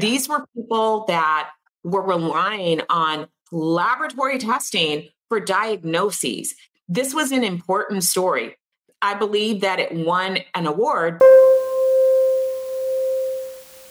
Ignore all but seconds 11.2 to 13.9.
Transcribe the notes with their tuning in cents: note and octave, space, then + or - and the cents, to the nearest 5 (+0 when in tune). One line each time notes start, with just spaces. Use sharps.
C5 +5